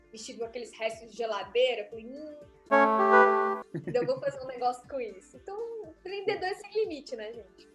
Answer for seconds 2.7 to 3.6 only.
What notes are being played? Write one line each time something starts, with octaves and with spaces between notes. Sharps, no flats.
A3 C#4 C#5
G4
B4
A3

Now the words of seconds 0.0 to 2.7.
mexido com aqueles restos de geladeira. Eu falei, hum,